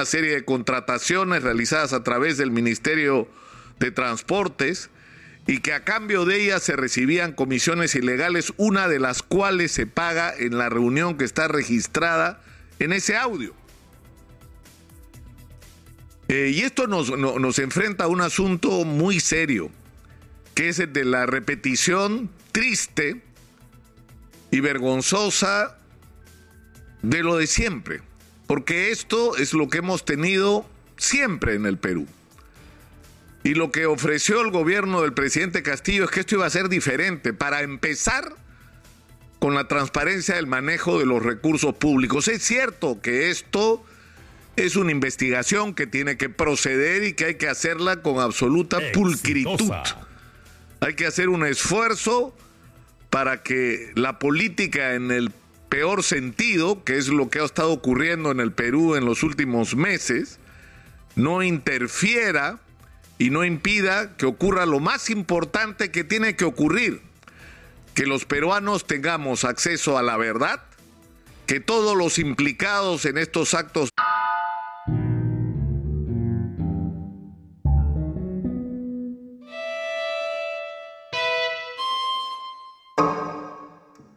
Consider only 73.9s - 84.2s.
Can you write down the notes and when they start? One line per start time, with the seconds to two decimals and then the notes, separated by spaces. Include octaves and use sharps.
73.98 F5 A5 B5 D#6 F#6
74.87 A#1 G#2 B2 D#3
75.54 C#2 A2
75.84 D2
76.07 F#2 A#2
76.58 E2 G2
77.65 C#2
77.76 D2
77.96 D#3
78.16 F#3
78.44 B3
79.45 D5 E5
81.13 B4 E5
81.78 C6
82.98 D3 C5 C#5 G#5 D#6